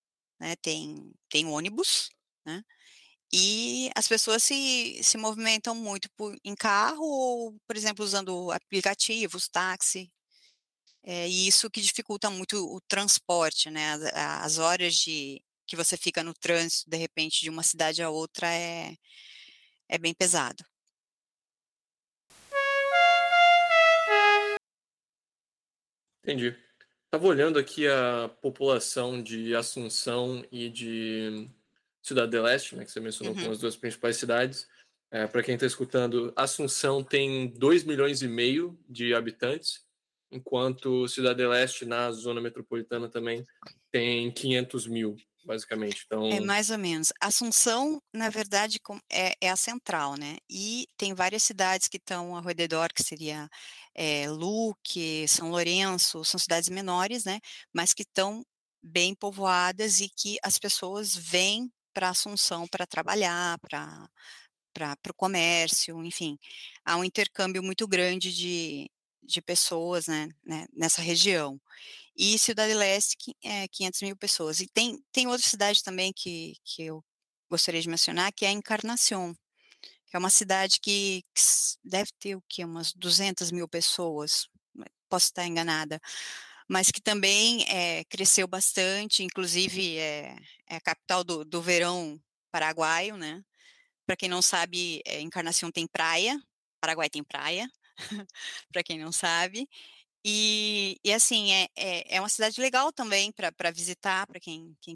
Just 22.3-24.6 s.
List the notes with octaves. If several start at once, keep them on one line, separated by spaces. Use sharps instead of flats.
C#5
F5
F5
E5
G#4